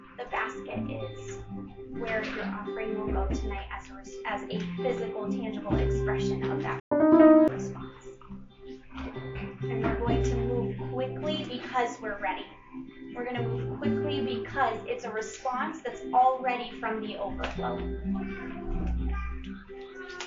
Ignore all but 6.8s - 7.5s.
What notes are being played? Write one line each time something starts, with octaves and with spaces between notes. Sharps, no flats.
D4
D#4
E4
D#4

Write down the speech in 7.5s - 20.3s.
response. And we're going to move quickly because we're ready. We're going to move quickly because it's a response that's already from the overflow.